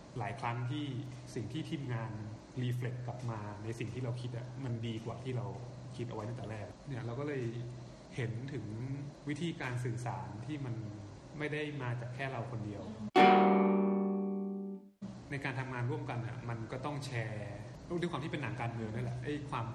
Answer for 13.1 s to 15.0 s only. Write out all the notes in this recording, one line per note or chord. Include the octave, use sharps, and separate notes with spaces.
G3 A#3 D4 F#4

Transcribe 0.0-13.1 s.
หลายครั้งที่สิ่งที่ทีมงานรีเฟล็กกลับมาในสิ่งที่เราคิดอะมันดีกว่าที่เราคิดเอาไว้ตั้งแต่แรกเนี่ยเราก็เลยเห็นถึงวิธีการสื่อสารที่มันไม่ได้มาจากแค่เราคนเดียว